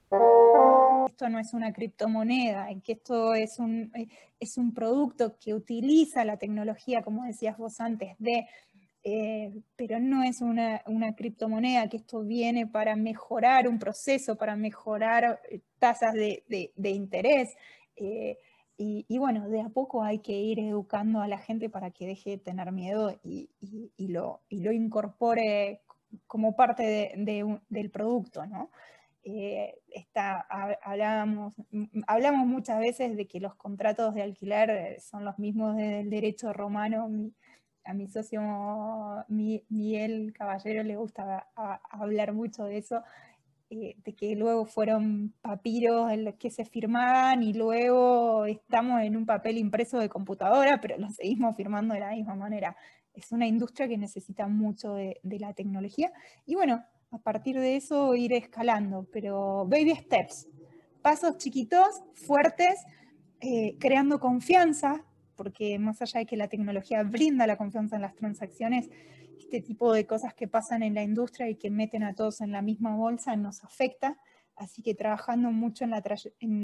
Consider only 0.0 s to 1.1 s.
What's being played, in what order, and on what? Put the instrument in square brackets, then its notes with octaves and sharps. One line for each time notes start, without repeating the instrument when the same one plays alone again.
[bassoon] G3
A#3
D4
C4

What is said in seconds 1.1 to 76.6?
esto no es una criptomoneda, en que esto es un, eh, es un producto que utiliza la tecnología, como decías vos antes, de eh, pero no es una, criptomoneda, que esto viene para mejorar un proceso, para mejorar eh, tasas de, interés. Eh, y, bueno, de a poco hay que ir educando a la gente para que deje de tener miedo y, lo, incorpore como parte del producto, ¿no? hablamos, hablamos muchas veces de que los contratos de alquiler son los mismos del derecho romano a mi socio Miguel Caballero le gusta hablar mucho de eso, eh, de que luego fueron papiros en los que se firmaban y luego estamos en un papel impreso de computadora, pero lo seguimos firmando de la misma manera. Es una industria que necesita mucho de, la tecnología y bueno, a partir de eso ir escalando, pero baby steps, pasos chiquitos, fuertes, eh, creando confianza, porque más allá de que la tecnología brinda la confianza en las transacciones, este tipo de cosas que pasan en la industria y que meten a todos en la misma bolsa nos afecta. Así que trabajando mucho en la, en